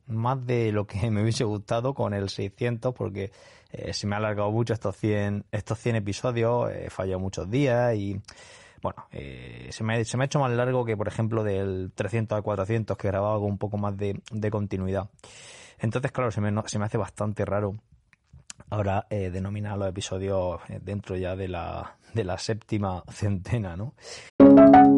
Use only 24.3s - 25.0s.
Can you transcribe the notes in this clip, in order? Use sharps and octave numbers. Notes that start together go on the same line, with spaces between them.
C#3 G#3 C#4 C#5
E5
F#5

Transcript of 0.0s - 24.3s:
más de lo que me hubiese gustado con el 600 porque eh, se me ha alargado mucho estos 100, estos 100 episodios, he fallado muchos días y bueno, eh, se, me, ha hecho más largo que, por ejemplo, del 300 al 400 que grababa con un poco más de, continuidad. Entonces, claro, se me, hace bastante raro ahora eh, denominar los episodios eh, dentro ya de la, de la séptima centena, ¿no?